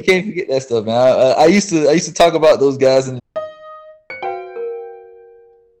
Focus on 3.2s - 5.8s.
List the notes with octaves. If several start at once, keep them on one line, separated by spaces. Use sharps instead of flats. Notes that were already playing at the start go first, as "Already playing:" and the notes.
D#5
C5 C#7
F#4 B4 F5 G5
A#4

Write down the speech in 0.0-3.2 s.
can't forget that stuff, man. I, I, used to I used to talk about those guys in the